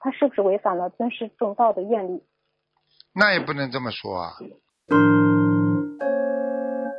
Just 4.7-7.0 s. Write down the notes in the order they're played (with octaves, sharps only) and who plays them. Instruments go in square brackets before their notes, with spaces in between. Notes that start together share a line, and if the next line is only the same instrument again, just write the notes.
[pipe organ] A2 D#3 F3 [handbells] D4 A#4 C6
[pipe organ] A#3 C#4 C5 [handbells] C#5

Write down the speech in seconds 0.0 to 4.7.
他是不是违反了尊师重道的愿力？那也不能这么说啊，